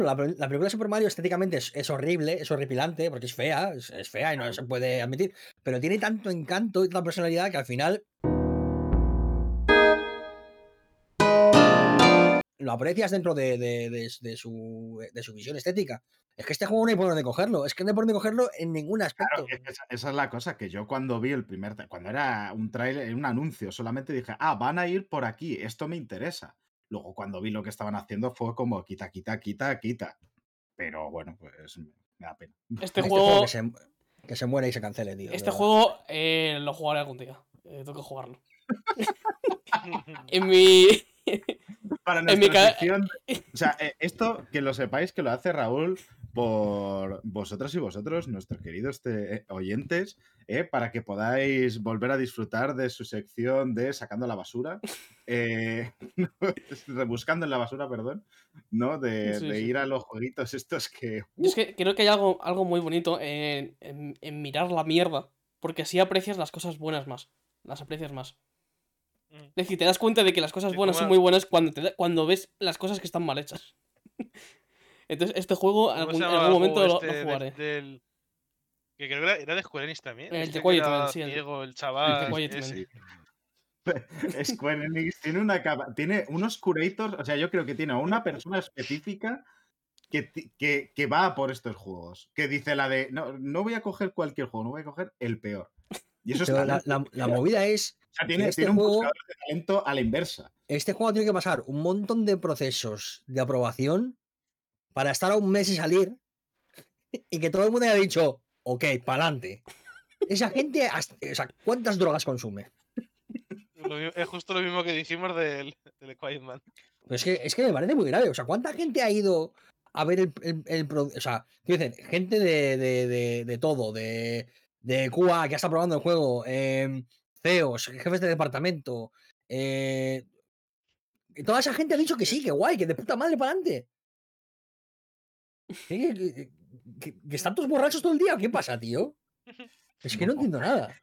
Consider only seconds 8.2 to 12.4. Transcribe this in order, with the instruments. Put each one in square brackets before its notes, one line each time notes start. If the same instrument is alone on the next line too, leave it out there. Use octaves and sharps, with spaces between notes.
[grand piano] D#1 B3 D#4
[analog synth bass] A#1
[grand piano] A#3 [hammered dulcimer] D#4 [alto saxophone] G#4
[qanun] G#3 [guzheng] B4
[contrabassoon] A#1 [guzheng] C3 D4 F4 [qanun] D#5
[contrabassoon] F3 [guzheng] B3 [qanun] D5 F5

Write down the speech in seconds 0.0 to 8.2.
La, película de Super Mario estéticamente es, horrible, es horripilante, porque es fea, es, fea y no se puede admitir. Pero tiene tanto encanto y tanta personalidad que al final